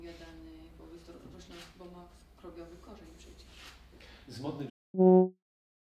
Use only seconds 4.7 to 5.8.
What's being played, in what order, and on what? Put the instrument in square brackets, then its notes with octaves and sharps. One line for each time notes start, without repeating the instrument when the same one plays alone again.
[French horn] F#3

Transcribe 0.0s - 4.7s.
jadany, bo jest to roślina, bo ma krowiowy korzeń przecież. Z modnych